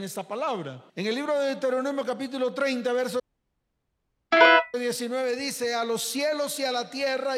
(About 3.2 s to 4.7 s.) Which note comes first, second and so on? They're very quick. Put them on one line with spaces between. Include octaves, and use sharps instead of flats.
E4 F4 B4 E5